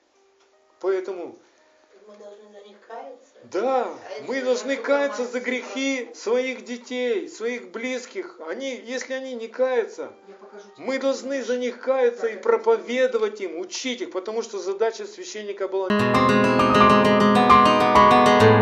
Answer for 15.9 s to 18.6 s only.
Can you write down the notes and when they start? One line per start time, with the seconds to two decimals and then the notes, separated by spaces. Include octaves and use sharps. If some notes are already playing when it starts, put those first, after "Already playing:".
Already playing: G#3 E4 C#6 D#6
15.99 B2
16.14 C4 C6 D6
16.29 G#3
16.44 E4
16.59 D#4 D6
16.70 G#3 D#6
16.80 C6 D6
16.89 G#3
17.05 G#3
17.20 G#3
17.35 B3
17.50 G#3 C6 D6
17.65 D#4
17.80 B3
17.95 G#3 B5 C#6
18.11 B3
18.26 G#3
18.40 A2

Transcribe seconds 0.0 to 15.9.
Поэтому мы должны за них каяться. Да, А мы если должны каяться мать за грехи своих детей, своих близких. Они, если они не каются, Я покажу тебе. мы должны за них каяться и проповедовать им, учить их, потому что задача священника была